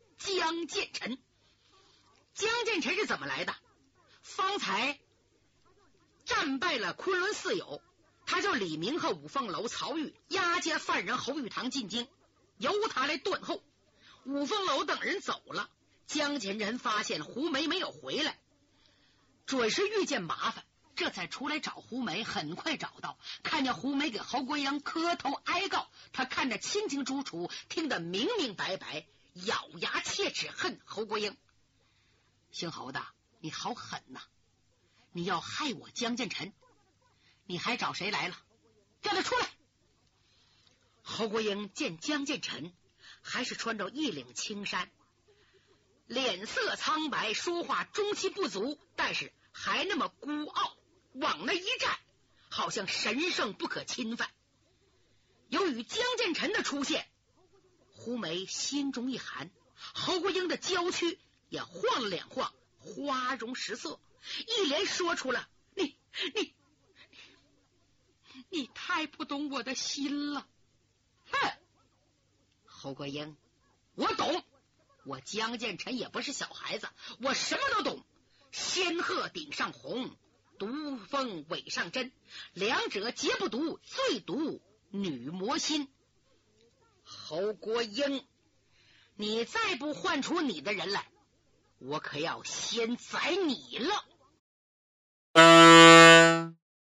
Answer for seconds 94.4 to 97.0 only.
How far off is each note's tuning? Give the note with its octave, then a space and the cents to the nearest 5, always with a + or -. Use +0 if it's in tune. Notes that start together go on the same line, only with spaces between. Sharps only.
E3 +10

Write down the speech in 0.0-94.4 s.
江建成。江建成是怎么来的？方才战败了昆仑四友，他叫李明和五凤楼曹玉押解犯人侯玉堂进京，由他来断后。五凤楼等人走了，江建成发现胡梅没有回来。准是遇见麻烦，这才出来找胡梅。很快找到，看见胡梅给侯国英磕头哀告，他看着清清楚楚，听得明明白白，咬牙切齿，恨侯国英。姓侯的，你好狠呐！你要害我江建成，你还找谁来了？叫他出来！侯国英见江建成还是穿着一领青衫。脸色苍白，说话中气不足，但是还那么孤傲，往那一站，好像神圣不可侵犯。由于江建成的出现，胡梅心中一寒，侯国英的娇躯也晃了两晃，花容失色，一连说出了：“你你你太不懂我的心了。”哼，侯国英，我懂。我江建臣也不是小孩子，我什么都懂。仙鹤顶上红，毒蜂尾上针，两者皆不毒，最毒女魔心。侯国英，你再不唤出你的人来，我可要先宰你了！